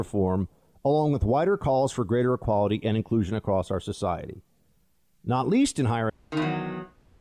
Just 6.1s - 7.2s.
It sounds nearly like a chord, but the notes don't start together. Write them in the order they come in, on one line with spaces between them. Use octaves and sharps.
D#3 E2 F#3